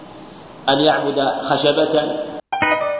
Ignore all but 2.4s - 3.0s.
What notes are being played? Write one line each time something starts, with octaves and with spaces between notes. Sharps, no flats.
G5
D#4 B4
D#5
D5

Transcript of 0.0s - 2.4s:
أن يعبد خشبة